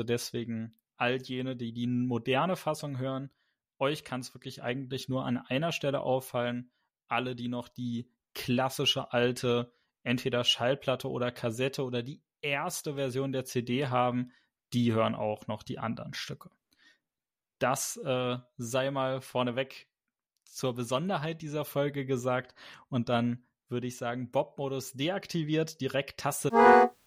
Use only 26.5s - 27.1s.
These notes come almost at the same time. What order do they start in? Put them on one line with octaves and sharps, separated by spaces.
A#3 G#4 B4 B3 F#4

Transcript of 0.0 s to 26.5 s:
deswegen all jene, die die moderne Fassung hören, euch kann es wirklich eigentlich nur an einer Stelle auffallen. Alle, die noch die klassische alte, entweder Schallplatte oder Kassette oder die erste Version der CD haben, die hören auch noch die anderen Stücke. Das äh, sei mal vorneweg zur Besonderheit dieser Folge gesagt. Und dann würde ich sagen, Bob-Modus deaktiviert, direkt Taste